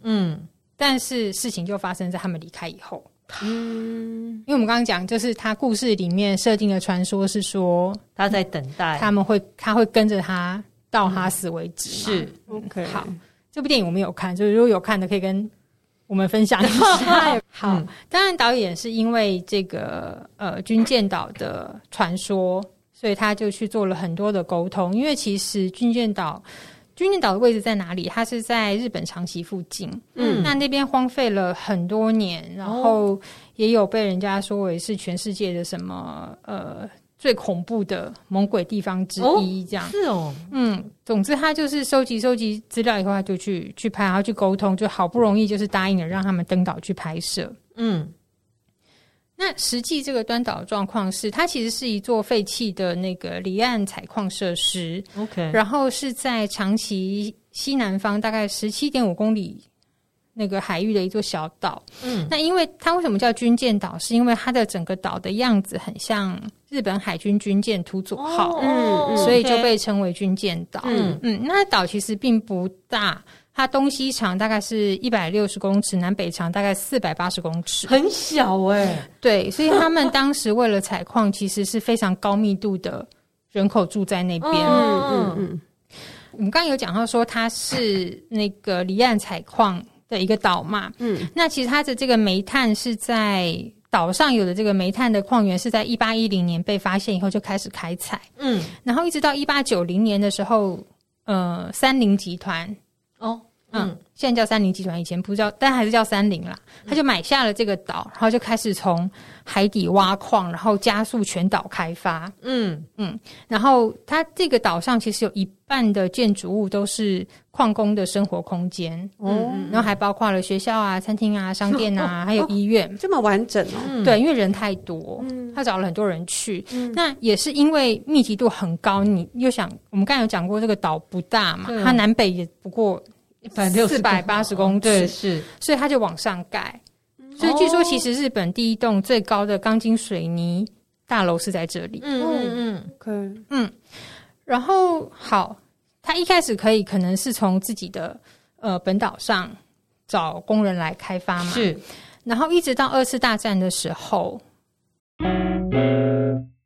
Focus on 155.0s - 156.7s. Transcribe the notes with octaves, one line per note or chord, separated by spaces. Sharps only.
A1 F#3 D#4 E4 F#5
B2 C4 G#4 C5 C#5 E5